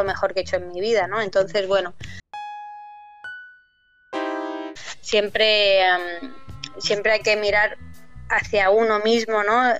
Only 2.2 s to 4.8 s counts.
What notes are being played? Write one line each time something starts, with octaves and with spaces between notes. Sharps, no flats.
G#5
F#6
D#4 E4 G4 C5